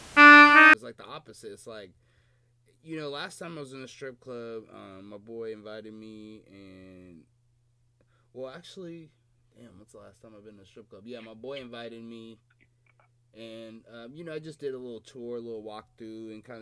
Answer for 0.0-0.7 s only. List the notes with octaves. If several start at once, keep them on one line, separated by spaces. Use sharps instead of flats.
D4
D#4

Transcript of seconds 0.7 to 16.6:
It's like the opposite. It's like you know last time i was in a strip club um, my boy invited me and well actually damn what's the last time i've been in a strip club? Yeah my boy invited me and um, you know i just did a little tour a little walkthrough and kind